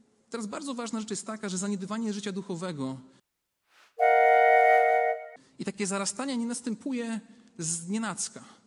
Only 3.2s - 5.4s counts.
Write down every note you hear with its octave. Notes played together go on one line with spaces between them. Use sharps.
A#4 D#5 F5 F#5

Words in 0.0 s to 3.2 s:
teraz bardzo ważna rzecz jest taka, że zaniedbywanie życia duchowego